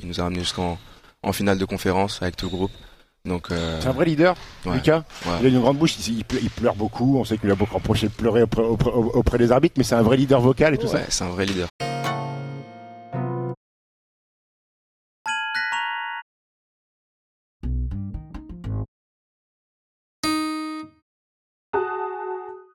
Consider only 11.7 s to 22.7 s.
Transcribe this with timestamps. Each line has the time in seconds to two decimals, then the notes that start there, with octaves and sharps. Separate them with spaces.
11.80 C#3 F3 A#3 D#4
12.04 A2 A3 F#5
13.13 C3 F#3 B3 F4
15.26 A5 F6 G#6 D#7 F#7
15.55 F#6 A#6 B6
15.72 A#5 C#6 F7
17.63 B1
17.91 G2
18.14 D#3
18.34 D#4
18.49 F3
18.64 G#1
20.24 D#4
21.73 F#4 G#4 A5 D#6 F#6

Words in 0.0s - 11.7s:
Il nous a ramené jusqu'en en finale de conférence avec tout le groupe. Donc euh, C'est un vrai leader, ouais, Lucas. ouais. Il a une grande bouche, il, il pleure, beaucoup. On sait qu'il a beaucoup reproché de pleurer auprès, auprès- auprès des arbitres, mais c'est un vrai leader vocal et tout Ouais, c'est un vrai leader.